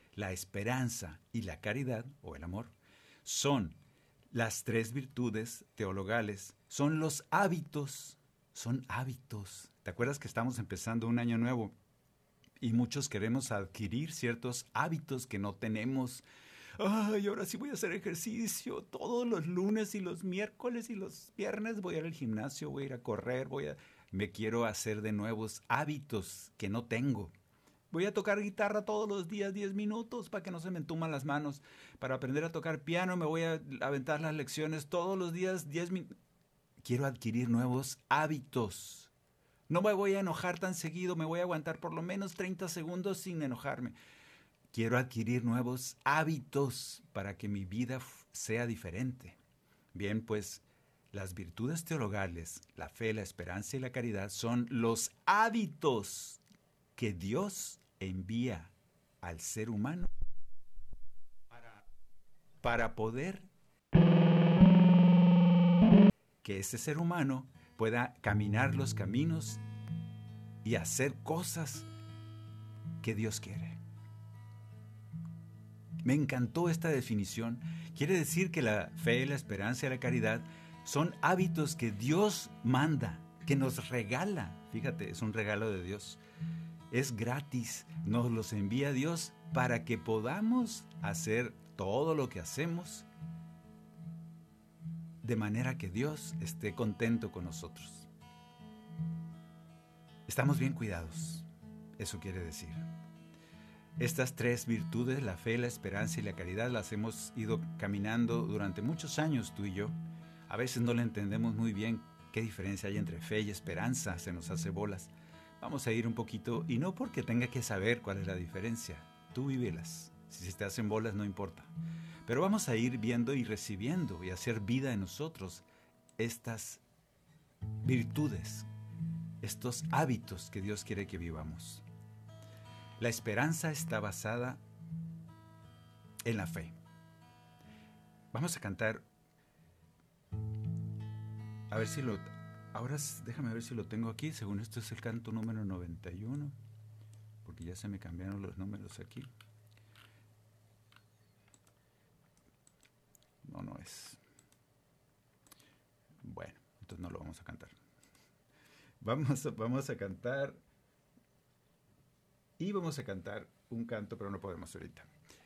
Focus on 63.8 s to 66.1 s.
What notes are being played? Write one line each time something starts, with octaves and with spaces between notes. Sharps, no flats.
E3 F#3
F3 G3
A3
F#3 G#3